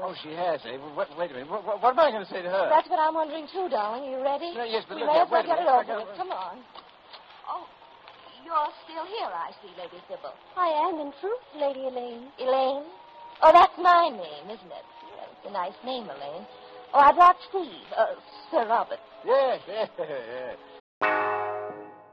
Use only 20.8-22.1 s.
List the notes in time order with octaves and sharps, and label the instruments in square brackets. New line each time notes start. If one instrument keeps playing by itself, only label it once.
[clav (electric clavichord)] G#2 G#3 F#4 A5